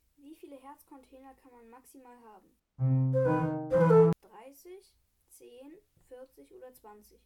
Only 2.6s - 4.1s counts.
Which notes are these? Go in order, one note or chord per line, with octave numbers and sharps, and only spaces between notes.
C3
C5
D#3 B4
E3 C5
B4
A4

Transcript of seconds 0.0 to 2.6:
Wie viele Herzcontainer kann man maximal haben?